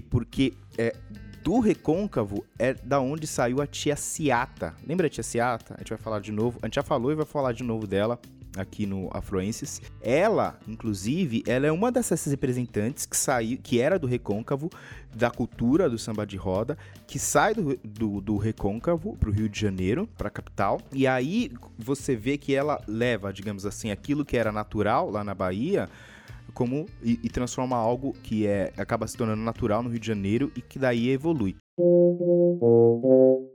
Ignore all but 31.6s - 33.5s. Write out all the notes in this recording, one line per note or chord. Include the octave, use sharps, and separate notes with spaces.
F3
F3
A#2
C3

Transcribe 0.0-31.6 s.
Porque é, do Recôncavo é da onde saiu a tia Ciata. Lembra a tia Ciata? A gente vai falar de novo. A gente já falou e vai falar de novo dela aqui no Afluências. Ela, inclusive, ela é uma dessas representantes que saiu, que era do Recôncavo, da cultura do samba de roda, que sai do, do, do Recôncavo pro Rio de Janeiro, pra capital. E aí você vê que ela leva, digamos assim, aquilo que era natural lá na Bahia, como e, e transforma algo que é acaba se tornando natural no Rio de Janeiro e que daí evolui.